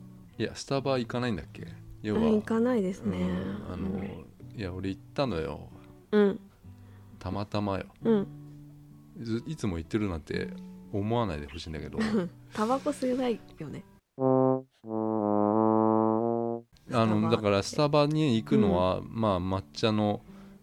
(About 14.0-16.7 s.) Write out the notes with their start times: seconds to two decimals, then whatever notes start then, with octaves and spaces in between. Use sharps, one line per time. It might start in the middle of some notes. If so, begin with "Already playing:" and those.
14.20 C3
14.86 A2
15.20 G#2
15.53 A2
16.20 A#2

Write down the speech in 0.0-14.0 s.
いやスタバ行かないんだっけ？要は、行かないですうんねあのいや俺行ったのよ。うん。たまたまよ。うん。ずいつも行ってるなんて思わないでほしいんだけど。タバコ吸えないよね。